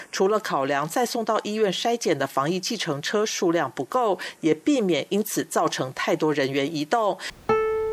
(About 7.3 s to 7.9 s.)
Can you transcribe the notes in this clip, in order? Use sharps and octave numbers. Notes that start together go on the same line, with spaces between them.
A4